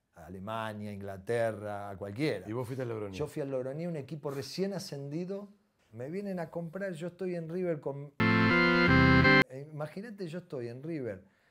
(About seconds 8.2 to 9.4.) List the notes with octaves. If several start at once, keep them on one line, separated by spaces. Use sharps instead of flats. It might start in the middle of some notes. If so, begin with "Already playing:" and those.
Already playing: A2 F3 A3 C4
F3 B3 F4 C5
E2 C3 G3 C4
D3 G3 C4 G4 C5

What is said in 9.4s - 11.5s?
Eh, imagínate, yo estoy en River,